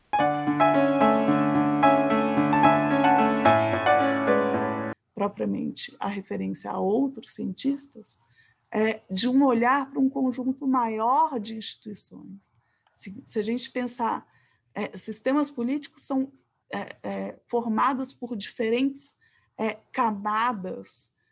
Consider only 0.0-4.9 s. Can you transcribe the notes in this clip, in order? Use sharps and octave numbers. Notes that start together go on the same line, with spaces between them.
G#5
D3 D5 F#5
D3
E5 G#5
C#4
A3 E5 G#5
D3
D3
C#4 E5 G#5
A3
D3
A5
D3 E5 G#5
C#4
F#5 A5
A3
A2 E5 G#5
A2
D5 F#5
C#4
G#3 B4 D5
A2